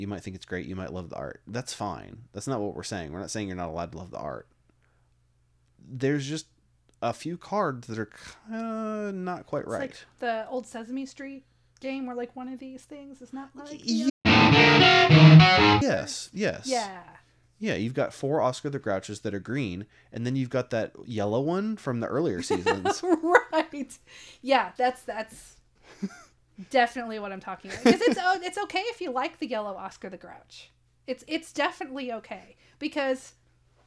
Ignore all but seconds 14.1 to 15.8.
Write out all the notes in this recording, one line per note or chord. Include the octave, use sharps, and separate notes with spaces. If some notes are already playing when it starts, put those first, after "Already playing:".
D#2 A2
D3 A#3
F#4 F5
D#3 E3
C#5 F#5
G#2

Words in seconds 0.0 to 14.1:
You might think it's great. You might love the art. That's fine. That's not what we're saying. We're not saying you're not allowed to love the art. There's just a few cards that are kind of not quite it's right. like the old sesame street game where like one of these things is not like the other.